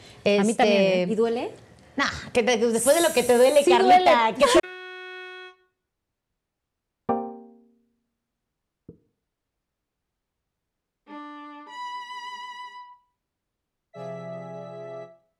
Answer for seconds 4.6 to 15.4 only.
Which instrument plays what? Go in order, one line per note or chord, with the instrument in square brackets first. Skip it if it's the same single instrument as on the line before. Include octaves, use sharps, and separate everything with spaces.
[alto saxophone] F#4
[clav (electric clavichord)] A#3 C4 G4 D5 G5
[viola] D4
B5
[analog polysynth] C3 F3 G#4 D5 E5 B6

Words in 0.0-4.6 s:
Epidural. A mí Este, también, ¿eh? ¿Y duele? Nah, que te- después de lo que te duele, Sí Carlita, duele, ¿qué sí te